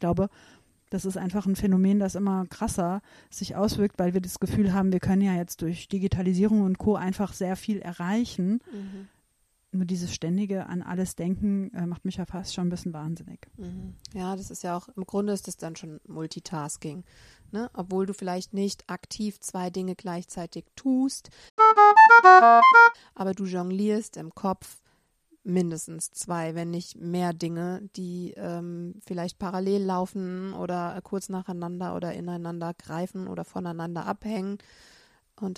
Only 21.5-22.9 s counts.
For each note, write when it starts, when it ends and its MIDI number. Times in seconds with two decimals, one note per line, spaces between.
21.59 21.71 69
21.77 21.91 68
21.97 22.06 81
22.10 22.18 70
22.24 22.39 66
22.41 22.60 58
22.62 22.71 84
22.74 22.87 70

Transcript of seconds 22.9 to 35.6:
aber du jonglierst im Kopf mindestens zwei, wenn nicht mehr Dinge, die ähm, vielleicht parallel laufen oder kurz nacheinander oder ineinander greifen oder voneinander abhängen. Und